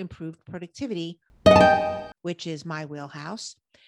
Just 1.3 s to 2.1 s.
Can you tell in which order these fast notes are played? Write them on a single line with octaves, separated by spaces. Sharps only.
D#5 F#5 A5 G5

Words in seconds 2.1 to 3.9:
which is my wheelhouse,